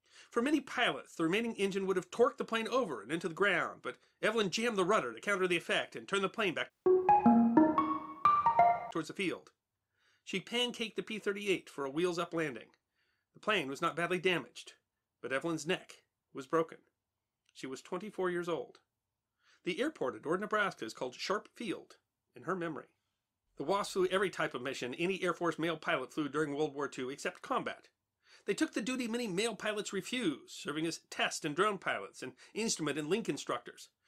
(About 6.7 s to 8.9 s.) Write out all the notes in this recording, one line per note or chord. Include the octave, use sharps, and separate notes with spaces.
F#4
G#5
A#3
D#4
C#6
D6
A#5
F5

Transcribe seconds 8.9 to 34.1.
towards the field. She pancaked the P 38 for a wheels up landing. The plane was not badly damaged, but Evelyn's neck was broken. She was 24 years old. The airport at Ord, Nebraska is called Sharp Field in her memory. The Wasp flew every type of mission any Air Force male pilot flew during World War II except combat. They took the duty many male pilots refused, serving as test and drone pilots and instrument and link instructors.